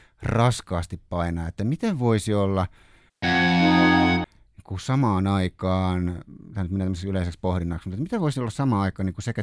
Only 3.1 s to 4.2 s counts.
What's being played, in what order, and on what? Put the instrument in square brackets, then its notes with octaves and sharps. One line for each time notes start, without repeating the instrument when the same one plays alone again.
[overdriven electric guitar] F2 [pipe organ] F#5 G#6
[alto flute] D#4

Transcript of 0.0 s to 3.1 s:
raskaasti painaa, että miten voisi olla